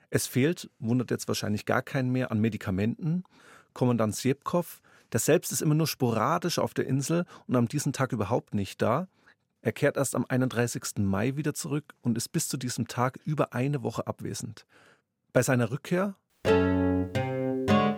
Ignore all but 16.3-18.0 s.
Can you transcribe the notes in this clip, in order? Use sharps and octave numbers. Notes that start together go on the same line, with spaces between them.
F#2 C#4 A4
C3
D3 G#3 C#5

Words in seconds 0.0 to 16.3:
Es fehlt, wundert jetzt wahrscheinlich gar keinen mehr, an Medikamenten. Kommandant Sjepkov, der selbst ist immer nur sporadisch auf der Insel und am diesen Tag überhaupt nicht da. Er kehrt erst am 31. Mai wieder zurück und ist bis zu diesem Tag über eine Woche abwesend. Bei seiner Rückkehr